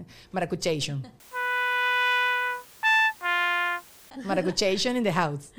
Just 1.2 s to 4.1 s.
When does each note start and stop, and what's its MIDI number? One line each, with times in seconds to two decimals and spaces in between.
1.34 2.59 71
2.83 3.08 81
3.23 3.76 65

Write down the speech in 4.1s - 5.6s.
Maracuchation in the house.